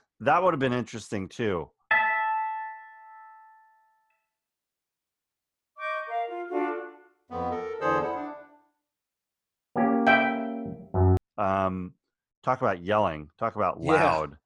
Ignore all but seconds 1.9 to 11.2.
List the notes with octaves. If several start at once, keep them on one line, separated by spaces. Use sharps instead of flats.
E5 A5
D#5 C#6 D6 G6
A#4 F5
F4
D4 F4 F#4 A4
F2 B3
A4 A#4
E2 D3 G#4 A4 C5 E6
E4 F#5
D4
A#3 C#4 G4
E5 G5
F#2